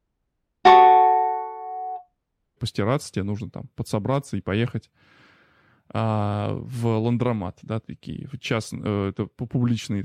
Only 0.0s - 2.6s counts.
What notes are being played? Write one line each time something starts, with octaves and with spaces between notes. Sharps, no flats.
F#4 A4 C#6